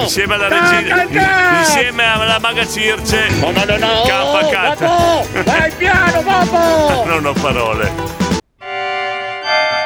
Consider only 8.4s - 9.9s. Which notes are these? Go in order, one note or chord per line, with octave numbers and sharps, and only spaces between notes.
G4 D5 F5 F#5 C6
D#5 F5 F#5 A5 D6 G6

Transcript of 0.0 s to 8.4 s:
Insieme alla regina. ta. Insieme alla maga Circe. No, no, no, no! Kat. Babbo! Vai piano, babbo! Non ho parole.